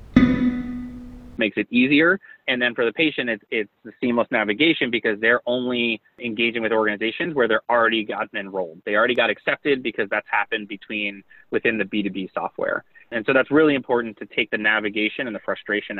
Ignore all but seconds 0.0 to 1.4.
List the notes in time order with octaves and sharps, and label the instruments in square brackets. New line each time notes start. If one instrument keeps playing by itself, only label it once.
[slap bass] B3